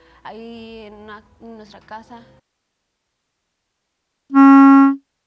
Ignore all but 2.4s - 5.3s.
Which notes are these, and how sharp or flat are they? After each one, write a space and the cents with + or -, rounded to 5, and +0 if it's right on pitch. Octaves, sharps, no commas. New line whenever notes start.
C#4 -20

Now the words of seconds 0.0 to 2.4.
ahí en, una- en nuestra casa.